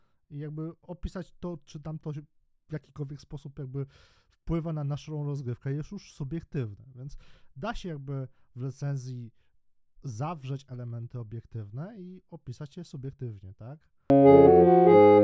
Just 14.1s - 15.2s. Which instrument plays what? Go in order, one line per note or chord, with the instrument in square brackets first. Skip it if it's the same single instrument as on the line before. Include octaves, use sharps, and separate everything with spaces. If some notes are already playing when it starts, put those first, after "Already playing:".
Already playing: [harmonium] C#3
F2 G#4
F#4
F3
F#4
G#2 G#4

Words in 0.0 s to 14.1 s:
I jakby opisać to, czy tam to w jakikolwiek sposób jakby wpływa na naszą rozgrywkę, jest już subiektywne, więc da się jakby w recenzji zawrzeć elementy obiektywne i opisać je subiektywnie, tak?